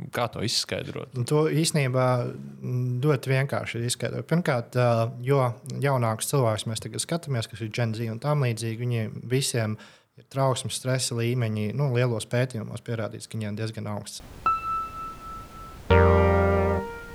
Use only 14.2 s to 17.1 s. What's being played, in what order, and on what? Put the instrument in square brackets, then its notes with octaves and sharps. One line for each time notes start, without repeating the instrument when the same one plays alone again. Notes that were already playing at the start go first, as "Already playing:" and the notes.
[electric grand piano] E6
[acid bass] F2 [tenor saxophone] G3 [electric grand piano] A#4